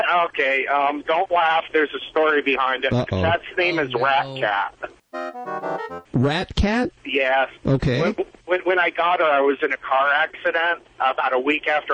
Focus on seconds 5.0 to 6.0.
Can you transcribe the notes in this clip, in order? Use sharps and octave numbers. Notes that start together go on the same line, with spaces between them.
C4 F4 D#5
B3
D#3 G3 F#4
D#3 E3 F#3 D4 G4
A4 A#4
F2 C4